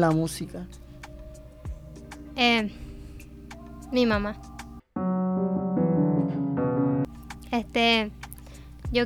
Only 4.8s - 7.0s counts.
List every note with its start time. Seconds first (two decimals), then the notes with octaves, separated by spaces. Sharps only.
4.96 F#3
5.36 G3
5.56 F#3
5.77 E3
5.96 D3
6.16 C#3
6.36 C#3
6.57 B2
6.76 C#3